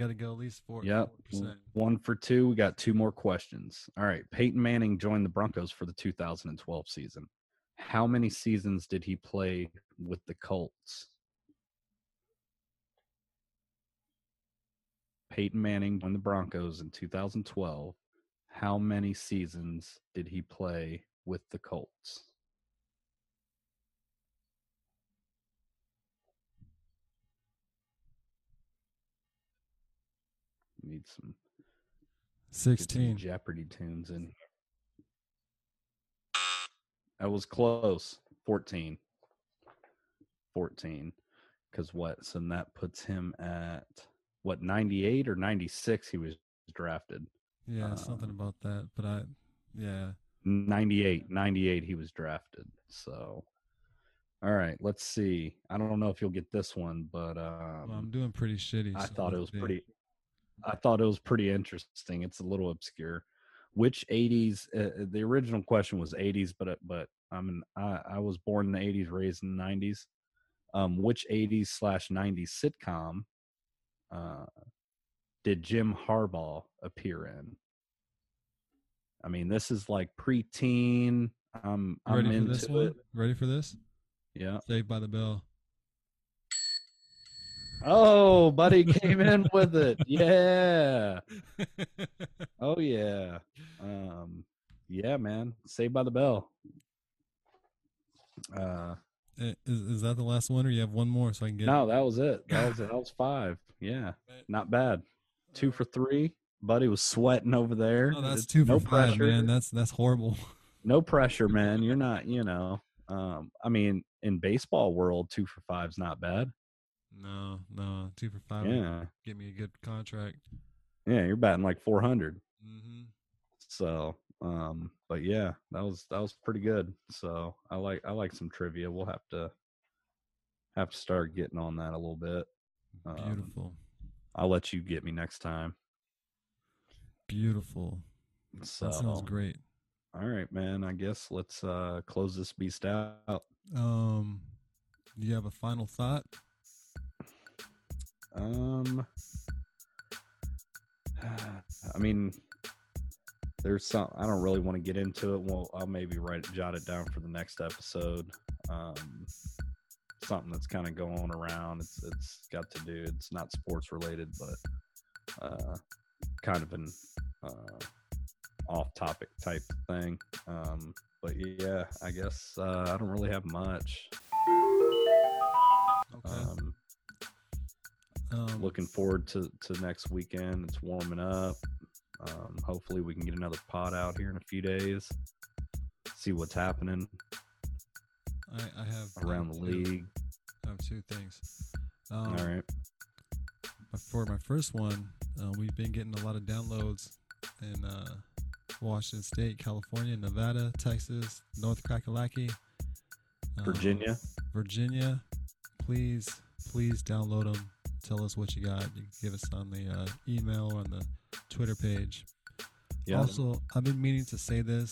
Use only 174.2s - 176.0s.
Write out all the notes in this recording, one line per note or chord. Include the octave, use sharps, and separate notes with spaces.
A5
F4
G4
A#4
F#7
E5
G5
D#6
B5
G5
D#6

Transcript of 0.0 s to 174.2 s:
got to go at least four. Yep. 4%. One for two. We got two more questions. All right. Peyton Manning joined the Broncos for the 2012 season. How many seasons did he play with the Colts? Peyton Manning joined the Broncos in 2012. How many seasons did he play with the Colts? Need some Get some Sixteen. Jeopardy tunes in. here. That was close. 14. 14. Because what? So that puts him at what, 98 or 96 he was drafted? Yeah, something Um, about that. But I, yeah, 98. 98 he was drafted. So, all right, let's see. I don't know if you'll get this one, but um, well, I'm doing pretty shitty. I so thought it was pretty. I thought it was pretty interesting. It's a little obscure. Which '80s? Uh, the original question was '80s, but uh, but I'm an, I, I was born in the '80s, raised in the '90s. Um, which '80s slash '90s sitcom uh, did Jim Harbaugh appear in? I mean, this is like preteen. I'm I'm Ready for into this it. one? Ready for this? Yeah. Saved by the Bell. Oh, buddy came in with it. Yeah. Oh yeah. Um yeah, man. Saved by the Bell. Uh Eh, Is, is that the last one, or you have one more so I can get? no, that was it. That was it. That was five. Yeah. Not bad. Two for three. Buddy was sweating over there. Oh, that's It's two for no five, pressure. man. That's that's horrible. no pressure, man. You're not, you know. Um, I mean, in baseball world, two for five's not bad. No, no, two for five. Yeah. Get me a good contract. Yeah, you're batting like four hundred. hmm So, um, but yeah, that was that was pretty good. So I like I like some trivia. We'll have to have to start getting on that a little bit. Um, Beautiful, I'll let you get me next time. beautiful. So That sounds great. All right, man. I guess let's uh close this beast out. Um, do you have a final thought? Um, I mean, there's some. I don't really want to get into it. Well, I'll maybe write it, jot it down for the next episode. Um, something that's kind of going around. It's it's got to do. It's not sports related, but uh, kind of an uh, off topic type thing. Um, but yeah, I guess uh, I don't really have much.